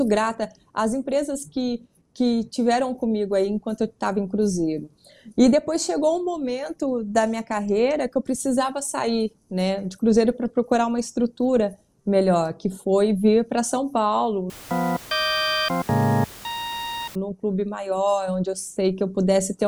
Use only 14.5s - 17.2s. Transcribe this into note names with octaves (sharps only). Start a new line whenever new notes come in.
F3 B3
D#5 D6 G6
F3 C4
A2 C#3 G#3 A#3
A#5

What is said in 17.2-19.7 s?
num clube maior, onde eu sei que eu pudesse ter